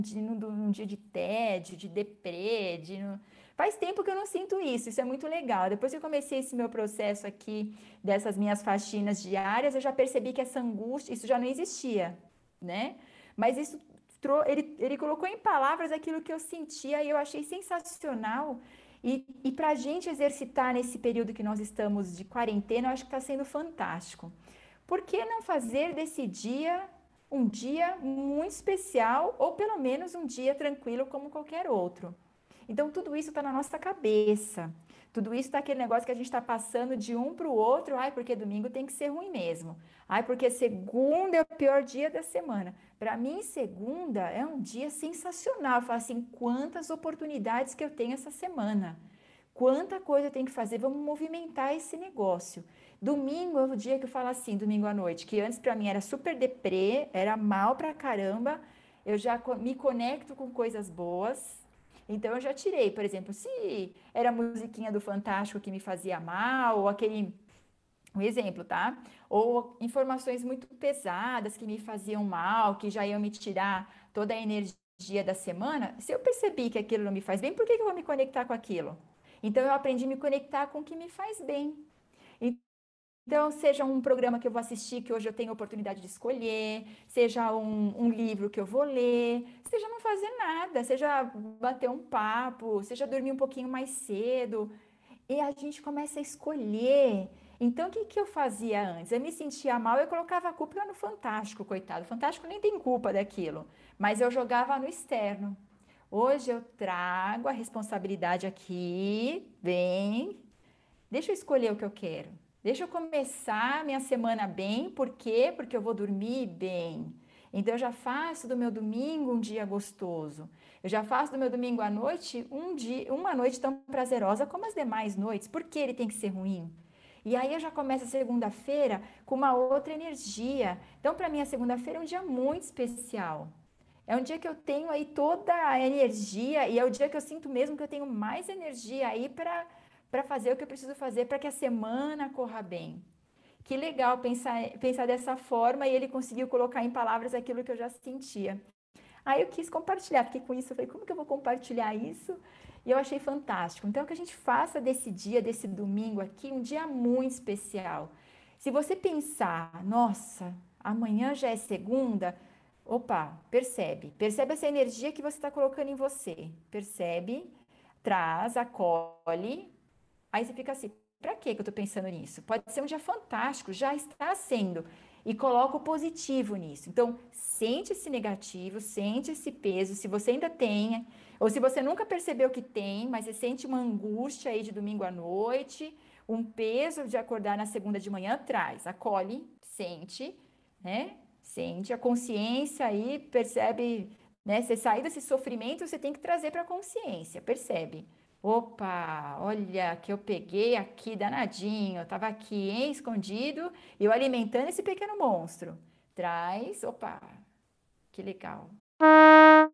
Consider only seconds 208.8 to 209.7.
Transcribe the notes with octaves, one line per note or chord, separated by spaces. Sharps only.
D#4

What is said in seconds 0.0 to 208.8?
dia, num, dia de tédio, de deprê, de... Faz tempo que eu não sinto isso, isso é muito legal. Depois que eu comecei esse meu processo aqui, dessas minhas faxinas diárias, eu já percebi que essa angústia, isso já não existia né? Mas isso ele, ele colocou em palavras aquilo que eu sentia e eu achei sensacional. E, e para a gente exercitar nesse período que nós estamos de quarentena, eu acho que está sendo fantástico. Por que não fazer desse dia um dia muito especial, ou pelo menos um dia tranquilo como qualquer outro? Então, tudo isso está na nossa cabeça. Tudo isso está aquele negócio que a gente está passando de um para o outro. Ai, porque domingo tem que ser ruim mesmo. Ai, porque segunda é o pior dia da semana. Para mim, segunda é um dia sensacional. Eu falo assim, quantas oportunidades que eu tenho essa semana. Quanta coisa eu tenho que fazer, vamos movimentar esse negócio. Domingo é o dia que eu falo assim, domingo à noite, que antes para mim era super deprê, era mal pra caramba. Eu já me conecto com coisas boas, então eu já tirei, por exemplo, se era a musiquinha do Fantástico que me fazia mal, ou aquele um exemplo, tá? Ou informações muito pesadas que me faziam mal, que já iam me tirar toda a energia da semana. Se eu percebi que aquilo não me faz bem, por que eu vou me conectar com aquilo? Então eu aprendi a me conectar com o que me faz bem. Então, seja um programa que eu vou assistir, que hoje eu tenho oportunidade de escolher, seja um, um, livro que eu vou ler, seja não fazer nada, seja bater um papo, seja dormir um pouquinho mais cedo. E a gente começa a escolher. Então, o que, que eu fazia antes? Eu me sentia mal, eu colocava a culpa no Fantástico, coitado. O Fantástico nem tem culpa daquilo, mas eu jogava no externo. Hoje eu trago a responsabilidade aqui, vem, deixa eu escolher o que eu quero. Deixa eu começar minha semana bem, por quê? Porque eu vou dormir bem. Então eu já faço do meu domingo um dia gostoso. Eu já faço do meu domingo à noite um dia, uma noite tão prazerosa como as demais noites. Por que ele tem que ser ruim? E aí eu já começo a segunda-feira com uma outra energia. Então para mim a segunda-feira é um dia muito especial. É um dia que eu tenho aí toda a energia e é o dia que eu sinto mesmo que eu tenho mais energia aí para para fazer o que eu preciso fazer para que a semana corra bem. Que legal pensar, pensar dessa forma e ele conseguiu colocar em palavras aquilo que eu já sentia. Aí eu quis compartilhar, fiquei com isso, eu falei, como que eu vou compartilhar isso? E eu achei fantástico. Então, que a gente faça desse dia, desse domingo aqui, um dia muito especial. Se você pensar, nossa, amanhã já é segunda, opa, percebe, percebe essa energia que você está colocando em você, percebe, traz, acolhe, Aí você fica assim, para que eu estou pensando nisso? Pode ser um dia fantástico, já está sendo. E coloca o positivo nisso. Então, sente esse negativo, sente esse peso, se você ainda tem, ou se você nunca percebeu que tem, mas você sente uma angústia aí de domingo à noite, um peso de acordar na segunda de manhã, traz, acolhe, sente, né? Sente a consciência aí, percebe, né? Você sair desse sofrimento, você tem que trazer para a consciência, percebe? Opa, olha que eu peguei aqui danadinho, eu tava aqui, hein, escondido, eu alimentando esse pequeno monstro. Traz, opa, que legal.